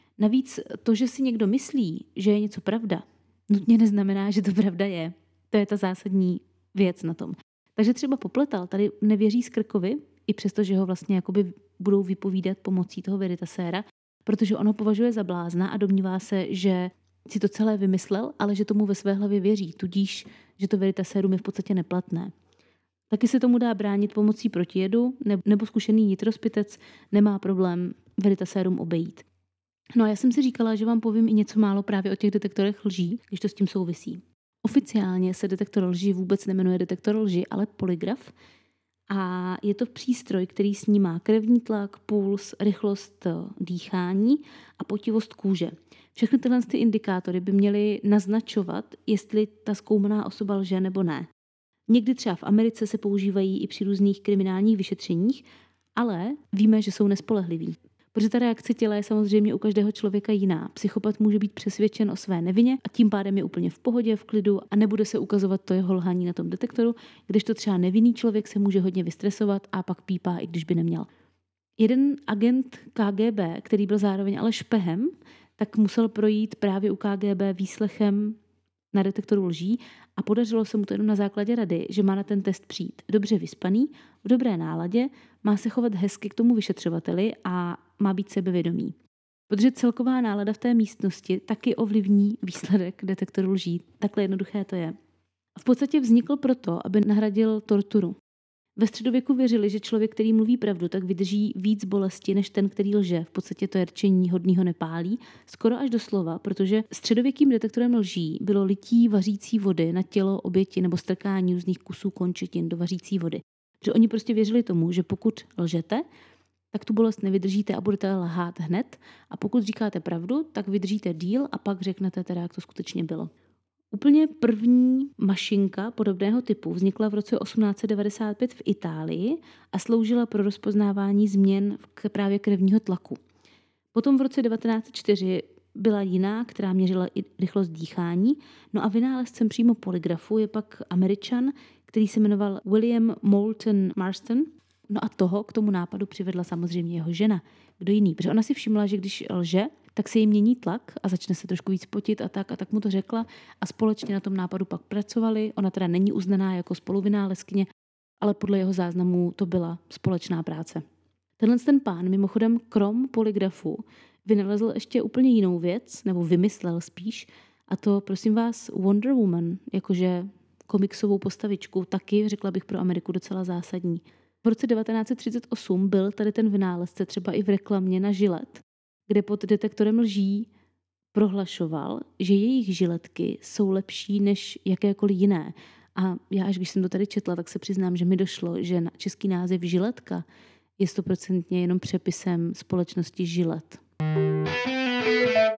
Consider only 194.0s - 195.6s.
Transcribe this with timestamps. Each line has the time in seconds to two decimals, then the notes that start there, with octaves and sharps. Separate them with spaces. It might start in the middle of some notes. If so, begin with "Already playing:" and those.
Already playing: D#3
194.16 G4
194.46 B3
194.66 C4
194.86 B3
195.00 A3
195.05 B3 A4
195.20 B4
195.26 A3
195.35 E5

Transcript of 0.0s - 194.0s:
Navíc to, že si někdo myslí, že je něco pravda, nutně neznamená, že to pravda je. To je ta zásadní věc na tom. Takže třeba popletal, tady nevěří Skrkovi, i přesto, že ho vlastně jakoby budou vypovídat pomocí toho Veritaséra, protože ono považuje za blázna a domnívá se, že si to celé vymyslel, ale že tomu ve své hlavě věří, tudíž, že to Veritasérum je v podstatě neplatné. Taky se tomu dá bránit pomocí protijedu, nebo zkušený nitrospitec nemá problém Veritaserum obejít. No a já jsem si říkala, že vám povím i něco málo právě o těch detektorech lží, když to s tím souvisí. Oficiálně se detektor lži vůbec nemenuje detektor lži, ale polygraf. a je to přístroj, který snímá krevní tlak, puls, rychlost dýchání a potivost kůže. Všechny tyhle ty indikátory by měly naznačovat, jestli ta zkoumaná osoba lže nebo ne. Někdy třeba v Americe se používají i při různých kriminálních vyšetřeních, ale víme, že jsou nespolehliví. Protože ta reakce těla je samozřejmě u každého člověka jiná. Psychopat může být přesvědčen o své nevině a tím pádem je úplně v pohodě, v klidu a nebude se ukazovat to jeho lhaní na tom detektoru, když to třeba nevinný člověk se může hodně vystresovat a pak pípá, i když by neměl. Jeden agent KGB, který byl zároveň ale špehem, tak musel projít právě u KGB výslechem na detektoru lží a podařilo se mu to jenom na základě rady, že má na ten test přijít dobře vyspaný, v dobré náladě, má se chovat hezky k tomu vyšetřovateli a má být sebevědomý. Protože celková nálada v té místnosti taky ovlivní výsledek detektoru lží. Takhle jednoduché to je. V podstatě vznikl proto, aby nahradil torturu. Ve středověku věřili, že člověk, který mluví pravdu, tak vydrží víc bolesti než ten, který lže. V podstatě to je rčení hodního nepálí, skoro až do slova, protože středověkým detektorem lží bylo lití vařící vody na tělo oběti nebo strkání různých kusů končetin do vařící vody. Že oni prostě věřili tomu, že pokud lžete, tak tu bolest nevydržíte a budete lhát hned. A pokud říkáte pravdu, tak vydržíte díl a pak řeknete teda, jak to skutečně bylo. Úplně první mašinka podobného typu vznikla v roce 1895 v Itálii a sloužila pro rozpoznávání změn k právě krevního tlaku. Potom v roce 1904 byla jiná, která měřila i rychlost dýchání. No a vynálezcem přímo polygrafu je pak američan, který se jmenoval William Moulton Marston. No a toho k tomu nápadu přivedla samozřejmě jeho žena. Kdo jiný? Protože ona si všimla, že když lže, tak se jí mění tlak a začne se trošku víc potit a tak. A tak mu to řekla a společně na tom nápadu pak pracovali. Ona teda není uznaná jako spoluvynálezkyně, ale podle jeho záznamů to byla společná práce. Tenhle ten pán mimochodem krom polygrafu vynalezl ještě úplně jinou věc, nebo vymyslel spíš, a to prosím vás Wonder Woman, jakože komiksovou postavičku, taky řekla bych pro Ameriku docela zásadní. V roce 1938 byl tady ten vynálezce třeba i v reklamě na žilet, kde pod detektorem lží prohlašoval, že jejich žiletky jsou lepší než jakékoliv jiné. A já, až když jsem to tady četla, tak se přiznám, že mi došlo, že na český název žiletka je stoprocentně jenom přepisem společnosti žilet.